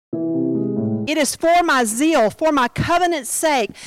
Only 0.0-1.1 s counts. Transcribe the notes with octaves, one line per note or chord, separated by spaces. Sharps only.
E3
C3
G#3
A2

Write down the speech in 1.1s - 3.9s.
It is for my zeal, for my covenant's sake,